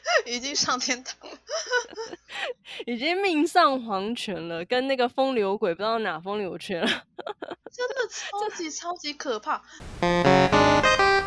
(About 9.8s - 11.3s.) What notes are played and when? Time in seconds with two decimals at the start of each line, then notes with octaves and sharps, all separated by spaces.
10.02 F3
10.24 C#3 F#3
10.52 G#1 G#3 D4
10.83 C5 D#5 G6
10.99 G4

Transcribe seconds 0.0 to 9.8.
已经上天堂了，已经命丧黄泉了，跟那个风流鬼不知道哪风流去了。真的 超级超级可怕，